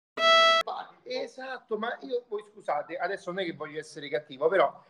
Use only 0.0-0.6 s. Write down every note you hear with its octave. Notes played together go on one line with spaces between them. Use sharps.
E5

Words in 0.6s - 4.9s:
panico. Esatto, ma io voi scusate, adesso non è che voglio essere cattivo, però